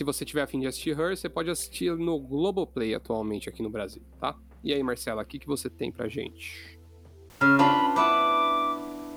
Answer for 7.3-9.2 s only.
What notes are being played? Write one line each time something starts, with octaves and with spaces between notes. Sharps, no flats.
C#3 F6
D4 F4 B4 B5
B3 E4 B4 D6